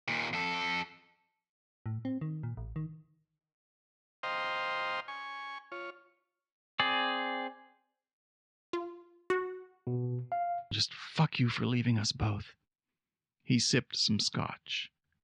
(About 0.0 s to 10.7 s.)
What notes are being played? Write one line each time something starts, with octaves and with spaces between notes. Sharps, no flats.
D#2 A#2
F2 A4
A2
C4
D#3
A#2
A1
D#3
C5 D#5 F5 G5 A#5 C6
G#5 C#6
F4 C#5
C4 G#4 D5
F4
F#4
B2
F5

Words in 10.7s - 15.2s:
Just fuck you for leaving us both. He sipped some scotch,